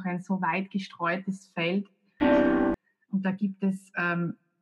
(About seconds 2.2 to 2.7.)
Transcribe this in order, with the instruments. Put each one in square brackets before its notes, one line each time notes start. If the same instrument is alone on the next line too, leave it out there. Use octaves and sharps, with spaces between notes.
[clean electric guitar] E2 C3 E3 G3 [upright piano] D4